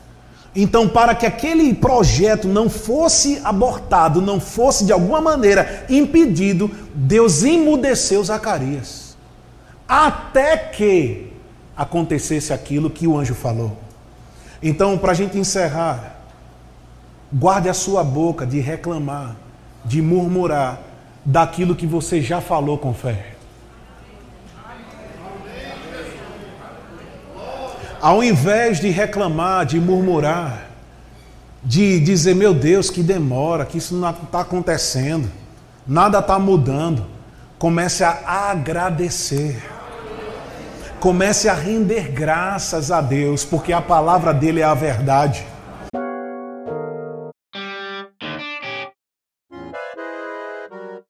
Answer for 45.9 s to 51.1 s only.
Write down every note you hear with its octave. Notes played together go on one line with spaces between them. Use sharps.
B3 G4 C#5 F5 F#5
D#3 D#4 A4 A#4 D#5 F5
G3
D#2 D3
D4
C#4 G4
E2 A2 C#4 F4 C6
B4 C5 D5 E5 F5 G#5
E4 G#4 B4 C5 D#5
F#3 G3 F#4 A#4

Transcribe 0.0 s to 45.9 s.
Então, para que aquele projeto não fosse abortado, não fosse de alguma maneira impedido, Deus emudeceu Zacarias. Até que acontecesse aquilo que o anjo falou. Então, para a gente encerrar, Guarde a sua boca de reclamar, de murmurar daquilo que você já falou com fé. Ao invés de reclamar, de murmurar, de dizer, meu Deus, que demora, que isso não está acontecendo, nada está mudando, comece a agradecer. Comece a render graças a Deus, porque a palavra dele é a verdade.